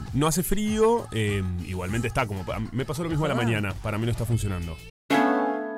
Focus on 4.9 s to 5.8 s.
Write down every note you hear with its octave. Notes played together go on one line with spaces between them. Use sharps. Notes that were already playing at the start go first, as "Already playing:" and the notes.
A3 B3 C#4 D4 B4 F5 G#6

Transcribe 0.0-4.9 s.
no hace frío, eh, igualmente está como. Me pasó lo mismo a la Ah. mañana, para mí no está funcionando.